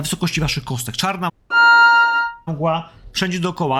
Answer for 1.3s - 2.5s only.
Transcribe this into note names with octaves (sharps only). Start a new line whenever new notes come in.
A#5 F6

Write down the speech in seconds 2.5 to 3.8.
mgła wszędzie dookoła,